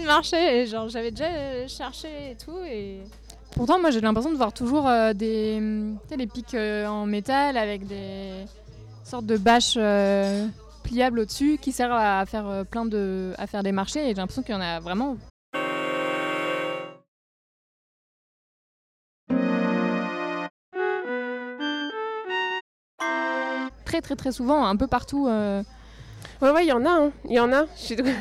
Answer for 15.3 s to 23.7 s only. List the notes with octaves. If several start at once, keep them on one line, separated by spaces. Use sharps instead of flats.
C3 D#3 F3 C4 D#4 C#5
F3 F#3 A#3 C4 D4 D#5
F#4 G#4
B3 B4
D4 G6
A4
F#4 A#5
C4 E4 C5 A#5 C6 D6 G6 C7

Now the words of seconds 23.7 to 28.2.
très, très, très souvent, un peu partout. Ouais, ouais, il y en a, hein. il y en a. Je suis